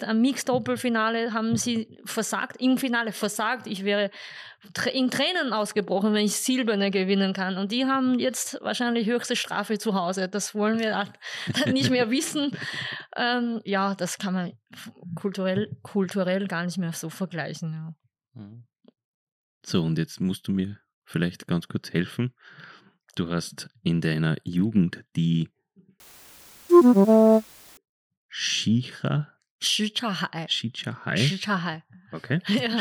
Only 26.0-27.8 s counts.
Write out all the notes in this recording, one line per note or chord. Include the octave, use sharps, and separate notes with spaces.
F4
B3
G3
A3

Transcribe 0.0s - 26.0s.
Am Mixed-Doppelfinale haben sie versagt, im Finale versagt. Ich wäre in Tränen ausgebrochen, wenn ich Silberne gewinnen kann. Und die haben jetzt wahrscheinlich höchste Strafe zu Hause. Das wollen wir dann nicht mehr wissen. Ähm, ja, das kann man kulturell, kulturell gar nicht mehr so vergleichen. Ja. Mhm. So, und jetzt musst du mir vielleicht ganz kurz helfen. Du hast in deiner Jugend die